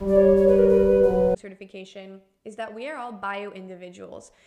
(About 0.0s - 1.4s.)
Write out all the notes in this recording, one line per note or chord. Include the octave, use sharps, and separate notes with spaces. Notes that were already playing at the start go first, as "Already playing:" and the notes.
Already playing: G3
D5
C#5
C#5
B4
A#4
B4
F#3 B4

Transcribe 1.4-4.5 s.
certification is that we are all bio individuals,